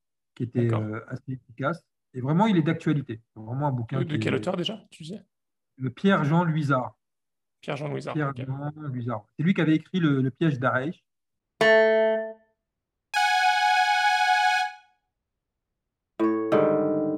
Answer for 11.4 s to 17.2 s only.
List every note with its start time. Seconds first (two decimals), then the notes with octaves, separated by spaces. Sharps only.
11.61 A3
13.14 F#5 G#5
16.19 A2 C#5
16.52 G#2 D3 D#3 G3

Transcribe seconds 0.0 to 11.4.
qui était euh, assez efficace. Et vraiment, il est d'actualité. Vraiment un bouquin. De, quel auteur déjà, tu Pierre-Jean Luisard. Pierre-Jean Luisard. Pierre-Jean Luisard. C'est lui qui avait écrit Le, piège d'Arèche